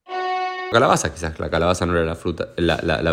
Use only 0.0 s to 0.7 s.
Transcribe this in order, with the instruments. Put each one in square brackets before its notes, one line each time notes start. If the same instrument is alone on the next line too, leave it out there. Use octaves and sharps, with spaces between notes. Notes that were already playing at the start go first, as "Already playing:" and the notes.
[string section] F#4